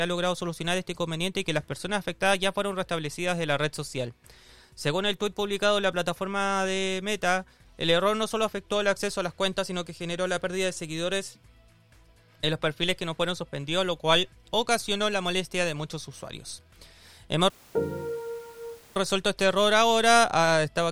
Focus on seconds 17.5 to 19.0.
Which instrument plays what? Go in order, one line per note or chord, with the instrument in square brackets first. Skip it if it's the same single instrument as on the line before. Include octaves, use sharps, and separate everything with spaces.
[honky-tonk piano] F2 D3 G3 A#4